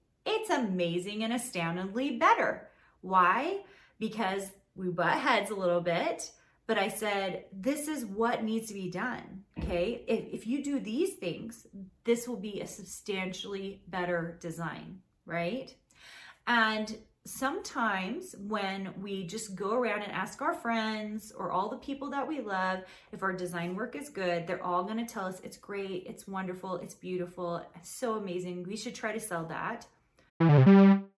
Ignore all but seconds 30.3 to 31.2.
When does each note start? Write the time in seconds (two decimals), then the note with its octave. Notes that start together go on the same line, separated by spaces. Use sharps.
30.40 E3
30.49 D3
30.58 C3
30.66 G3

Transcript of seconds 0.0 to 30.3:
it's amazing and astoundingly better. Why? Because we butt heads a little bit, but I said, this is what needs to be done. Mm-hmm. Okay. If, if you do these things, this will be a substantially better design, right? And sometimes when we just go around and ask our friends or all the people that we love if our design work is good, they're all going to tell us it's great, it's wonderful, it's beautiful, it's so amazing. We should try to sell that.